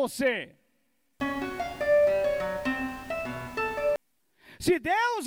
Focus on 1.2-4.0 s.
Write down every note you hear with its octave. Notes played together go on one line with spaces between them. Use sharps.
C#4
F#4
F5
D5
G3
C#5
F#3
C4
E5
B2
A4
D5